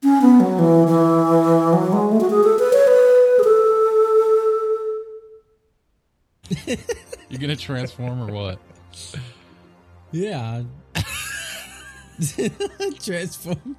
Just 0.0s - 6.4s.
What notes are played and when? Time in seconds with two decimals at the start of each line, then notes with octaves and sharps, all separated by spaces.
0.03 C#4
0.21 B3
0.40 F#3
0.59 E3
0.87 E3
1.73 F#3
1.93 G#3
2.12 A3
2.21 F#4
2.30 G#4
2.44 A4
2.59 B4
2.73 C#5
2.87 B4
3.39 G#4
3.44 A4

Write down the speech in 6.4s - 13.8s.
You're going to transform or what? Yeah. Transform